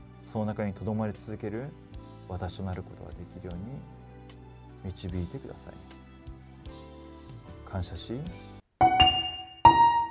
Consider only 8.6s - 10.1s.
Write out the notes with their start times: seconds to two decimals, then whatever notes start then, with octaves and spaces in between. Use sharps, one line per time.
8.81 F#5
9.00 F7
9.65 A#5